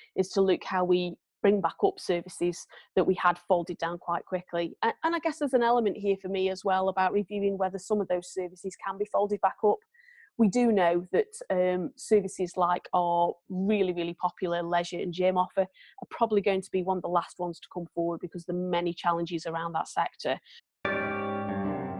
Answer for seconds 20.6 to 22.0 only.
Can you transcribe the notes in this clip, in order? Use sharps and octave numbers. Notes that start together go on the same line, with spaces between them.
G#2 C#4 G4 D5
G2
F#2 A2 C3